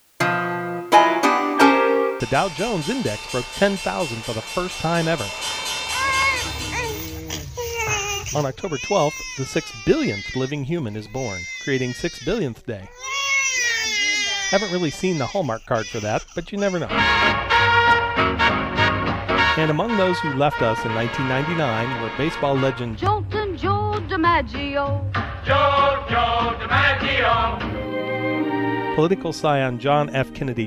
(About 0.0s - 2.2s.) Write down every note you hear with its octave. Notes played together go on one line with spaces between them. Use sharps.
B2 F3
F#3 E4 F4 D#5 G#5 A#5
B3 D4 G4 F#5
C#4 G4 A#4 C5 A5 A#5